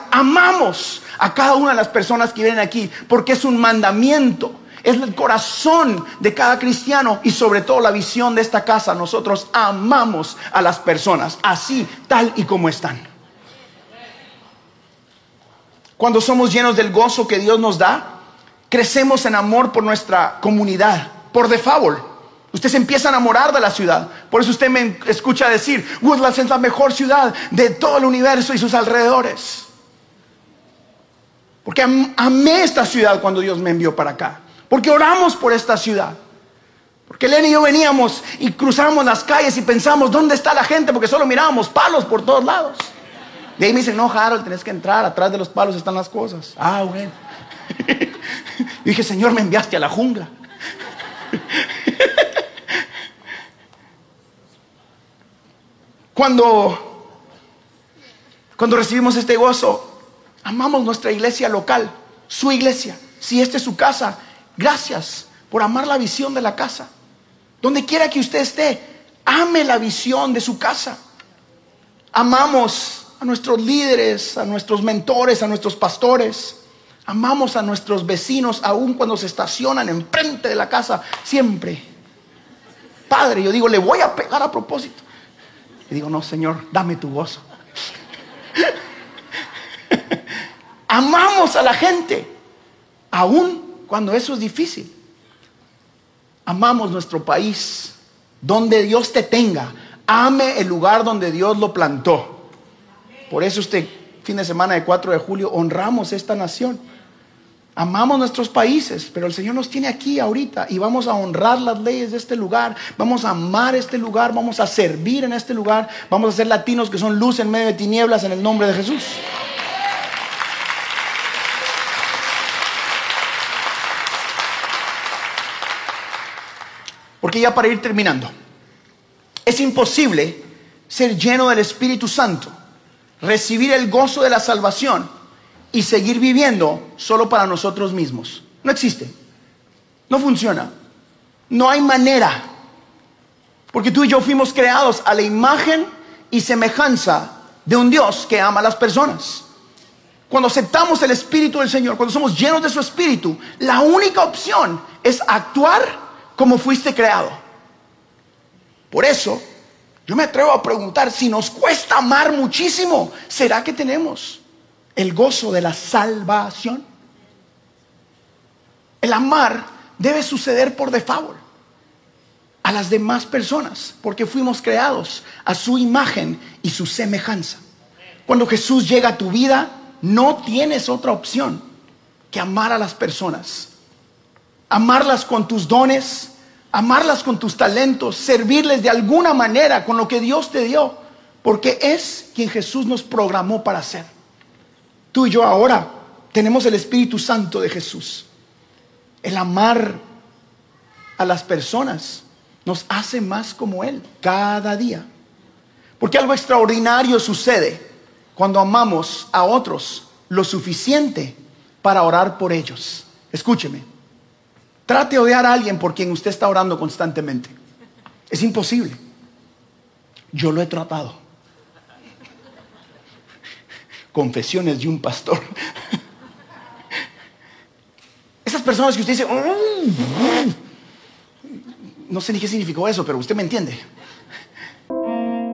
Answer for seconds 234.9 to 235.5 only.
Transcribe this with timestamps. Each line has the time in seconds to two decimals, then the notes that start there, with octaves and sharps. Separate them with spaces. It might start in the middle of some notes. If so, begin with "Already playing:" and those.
Already playing: C4 E4
235.04 A#3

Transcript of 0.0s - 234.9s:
Amamos a cada una de las personas que vienen aquí porque es un mandamiento es el corazón de cada cristiano y sobre todo la visión de esta casa. Nosotros amamos a las personas así, tal y como están. Cuando somos llenos del gozo que Dios nos da, crecemos en amor por nuestra comunidad, por default. Usted se empieza a enamorar de la ciudad. Por eso usted me escucha decir, Woodlands es la mejor ciudad de todo el universo y sus alrededores. Porque amé esta ciudad cuando Dios me envió para acá. Porque oramos por esta ciudad. Porque Elena y yo veníamos y cruzamos las calles y pensamos, ¿dónde está la gente? Porque solo mirábamos palos por todos lados. De ahí me dicen, no, Harold, tenés que entrar, atrás de los palos están las cosas. Ah, bueno. dije, Señor, me enviaste a la jungla. cuando, cuando recibimos este gozo, amamos nuestra iglesia local, su iglesia. Si esta es su casa, Gracias por amar la visión de la casa. Donde quiera que usted esté, ame la visión de su casa. Amamos a nuestros líderes, a nuestros mentores, a nuestros pastores. Amamos a nuestros vecinos, aun cuando se estacionan enfrente de la casa, siempre. Padre, yo digo, le voy a pegar a propósito. Y digo, no, Señor, dame tu gozo. Amamos a la gente, aún cuando eso es difícil. Amamos nuestro país, donde Dios te tenga. Ame el lugar donde Dios lo plantó. Por eso este fin de semana de 4 de julio honramos esta nación. Amamos nuestros países, pero el Señor nos tiene aquí ahorita y vamos a honrar las leyes de este lugar, vamos a amar este lugar, vamos a servir en este lugar, vamos a ser latinos que son luz en medio de tinieblas en el nombre de Jesús. Porque ya para ir terminando, es imposible ser lleno del Espíritu Santo, recibir el gozo de la salvación y seguir viviendo solo para nosotros mismos. No existe. No funciona. No hay manera. Porque tú y yo fuimos creados a la imagen y semejanza de un Dios que ama a las personas. Cuando aceptamos el Espíritu del Señor, cuando somos llenos de su Espíritu, la única opción es actuar como fuiste creado. Por eso, yo me atrevo a preguntar, si nos cuesta amar muchísimo, ¿será que tenemos el gozo de la salvación? El amar debe suceder por default. A las demás personas, porque fuimos creados a su imagen y su semejanza. Cuando Jesús llega a tu vida, no tienes otra opción que amar a las personas. Amarlas con tus dones, amarlas con tus talentos, servirles de alguna manera con lo que Dios te dio, porque es quien Jesús nos programó para ser. Tú y yo ahora tenemos el Espíritu Santo de Jesús. El amar a las personas nos hace más como Él cada día. Porque algo extraordinario sucede cuando amamos a otros lo suficiente para orar por ellos. Escúcheme, trate de odiar a alguien por quien usted está orando constantemente. Es imposible. Yo lo he tratado. Confesiones de un pastor. Esas personas que usted dice, mm, no sé ni qué significó eso, pero usted me entiende.